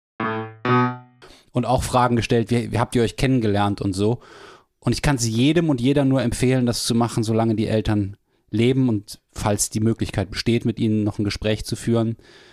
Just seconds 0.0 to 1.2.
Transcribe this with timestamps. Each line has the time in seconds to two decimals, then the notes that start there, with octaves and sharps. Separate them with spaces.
0.20 A2
0.65 B2